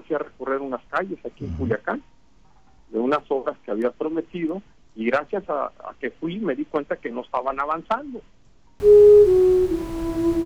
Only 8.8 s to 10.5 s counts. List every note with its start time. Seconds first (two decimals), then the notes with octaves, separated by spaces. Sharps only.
8.82 G#4
9.25 F#4
9.70 E4